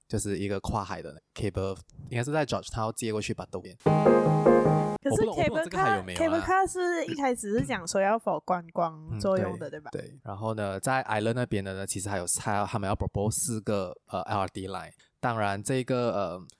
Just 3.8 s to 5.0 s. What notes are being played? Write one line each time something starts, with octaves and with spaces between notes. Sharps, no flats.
D#3 G#3
A#3 F4 G#4 C5
D#3
A#3 F4 G#4 C5
D#3 G#3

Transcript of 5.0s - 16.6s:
可是 cable car，cable car 是一开始是讲说要 for 观光作用的，嗯、对，对吧？对。然后呢，在 Island 那边的呢，其实还有还要他们要 propose 四个呃 LRT line。当然，这个呃。